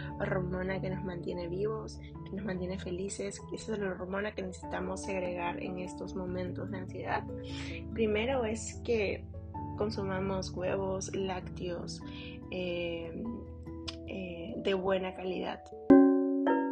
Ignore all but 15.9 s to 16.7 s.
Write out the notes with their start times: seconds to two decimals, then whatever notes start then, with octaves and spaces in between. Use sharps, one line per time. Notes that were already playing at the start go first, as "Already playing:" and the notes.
Already playing: C#4 F#4 C#5 D5
16.47 E4 B4 D5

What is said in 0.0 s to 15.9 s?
hormona que nos mantiene vivos, que nos mantiene felices, esa es la hormona que necesitamos segregar en estos momentos de ansiedad. Primero es que consumamos huevos lácteos eh, eh, de buena calidad,